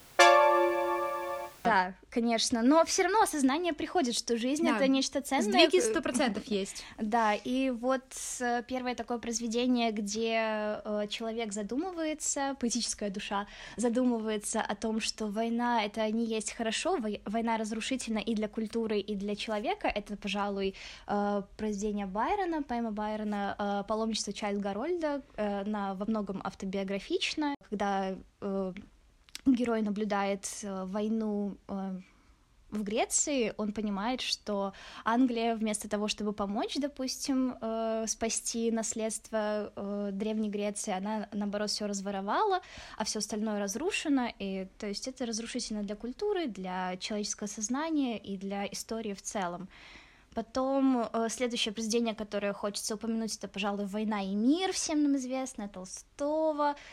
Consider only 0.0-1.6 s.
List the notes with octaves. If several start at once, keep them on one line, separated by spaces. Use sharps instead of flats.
F4 C#5 D5 A5 D6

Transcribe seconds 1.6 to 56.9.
Да, конечно, но все равно осознание приходит, что жизнь да. это нечто ценное. Сдвиги сто процентов есть. Да, и вот э, первое такое произведение, где э, человек задумывается, поэтическая душа задумывается о том, что война это не есть хорошо, война разрушительна и для культуры, и для человека. Это, пожалуй, э, произведение Байрона, поэма Байрона «Паломничество Чайльд Гарольда», на во многом автобиографично, когда герой наблюдает э, войну э, в Греции, он понимает, что Англия вместо того, чтобы помочь, допустим, э, спасти наследство э, Древней Греции, она, наоборот, все разворовала, а все остальное разрушено, и то есть это разрушительно для культуры, для человеческого сознания и для истории в целом. Потом э, следующее произведение, которое хочется упомянуть, это, пожалуй, «Война и мир», всем нам известно, Толстого,